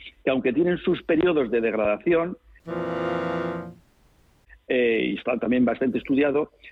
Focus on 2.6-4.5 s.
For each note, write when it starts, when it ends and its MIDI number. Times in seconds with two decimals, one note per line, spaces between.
2.68 3.75 41
2.68 3.75 46
2.68 3.75 52
2.68 3.75 53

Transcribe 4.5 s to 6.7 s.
eh, y están también bastante estudiado,